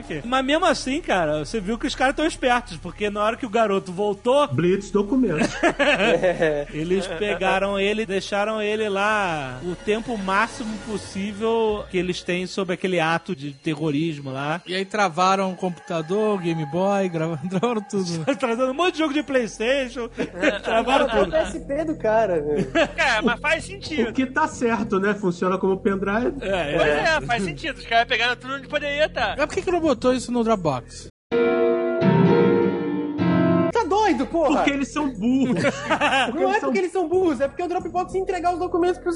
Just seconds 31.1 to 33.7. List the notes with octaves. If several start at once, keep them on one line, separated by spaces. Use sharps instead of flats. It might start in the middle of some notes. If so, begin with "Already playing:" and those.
B3 F4 A#4 C#5 E5
C3 E3 F#3 G3 A3 C4
G3 C#4 F4 G4 G#4 A#4
D4
C3 F3 C4 D#4 E4